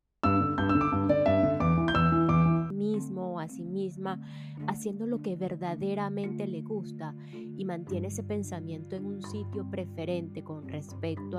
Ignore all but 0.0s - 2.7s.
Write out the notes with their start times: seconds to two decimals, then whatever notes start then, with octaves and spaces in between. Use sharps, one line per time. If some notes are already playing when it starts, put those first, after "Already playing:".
0.23 G2 E6
0.40 D3
0.58 G2 G6
0.69 E6
0.75 D3
0.81 D6
0.92 G2
1.09 D3 D5
1.26 G2 E5
1.43 D3
1.60 E2 D6
1.77 E3
1.88 G6
1.94 E2 E6
2.12 E3
2.29 E2 D6
2.45 E3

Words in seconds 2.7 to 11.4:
mismo o a sí misma haciendo lo que verdaderamente le gusta y mantiene ese pensamiento en un sitio preferente con respecto